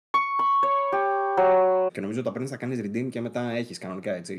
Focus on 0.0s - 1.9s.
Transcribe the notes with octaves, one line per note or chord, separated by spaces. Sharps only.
C#6
B5
C#5
G4
F#3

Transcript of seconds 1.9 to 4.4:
Και νομίζω ότι τα παίρνεις, θα κάνεις redeem και μετά έχεις κανονικά έτσι.